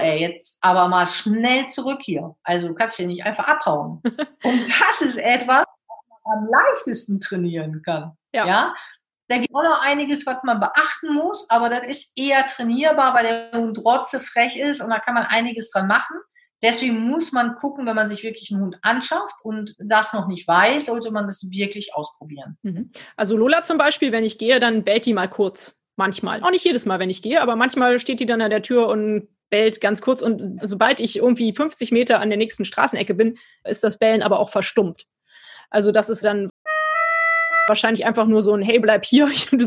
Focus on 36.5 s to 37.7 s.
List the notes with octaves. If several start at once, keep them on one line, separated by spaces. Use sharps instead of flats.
D#5
E5
E5